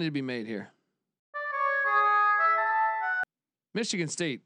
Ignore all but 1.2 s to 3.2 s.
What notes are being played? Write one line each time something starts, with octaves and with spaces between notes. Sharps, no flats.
D5
C#5
G#4
E5
A5
F#5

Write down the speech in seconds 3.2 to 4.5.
Michigan State